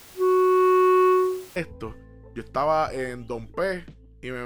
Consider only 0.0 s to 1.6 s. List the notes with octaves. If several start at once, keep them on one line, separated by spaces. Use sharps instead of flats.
F#4